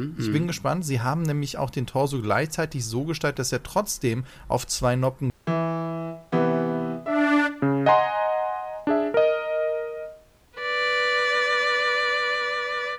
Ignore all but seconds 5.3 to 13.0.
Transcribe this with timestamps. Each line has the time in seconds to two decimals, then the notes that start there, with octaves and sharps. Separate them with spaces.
5.47 E3
6.32 C3 E3 B3
7.06 D4 E5
7.62 C#3
7.86 D#5 F#5 G#5 A#5 C6
8.87 D4 G#4 E5
9.14 A#4 D#5
10.58 B4 D5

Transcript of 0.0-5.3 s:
ich bin gespannt. Sie haben nämlich auch den Torso gleichzeitig so gestaltet, dass er trotzdem auf zwei Noppen